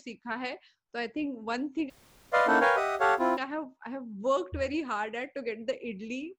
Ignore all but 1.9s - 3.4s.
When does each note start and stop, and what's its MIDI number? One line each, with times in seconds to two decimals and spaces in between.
2.33 2.46 71
2.33 2.46 74
2.33 2.46 75
2.33 2.46 77
2.33 2.46 84
2.47 2.59 58
2.47 2.59 61
2.47 2.59 63
2.47 2.59 64
2.47 2.59 69
2.47 2.59 78
2.61 2.76 70
2.61 2.76 71
2.61 2.76 73
2.61 2.76 77
2.61 2.76 79
2.61 2.76 80
2.76 2.95 67
2.76 2.95 75
2.76 2.95 76
2.76 2.95 78
2.76 2.95 87
3.00 3.14 67
3.00 3.14 69
3.00 3.14 73
3.00 3.14 77
3.00 3.14 78
3.19 3.34 60
3.19 3.34 64
3.19 3.34 65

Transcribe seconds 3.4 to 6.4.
I have I have worked very hard at to get the idli